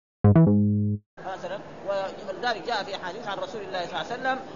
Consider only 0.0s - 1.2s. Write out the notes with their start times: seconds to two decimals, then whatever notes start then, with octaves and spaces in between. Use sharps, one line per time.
0.24 G#2
0.36 E3
0.47 G#2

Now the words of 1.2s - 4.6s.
مثلا ولذلك جاء في أحاديث عن رسول الله صلى الله عليه وسلم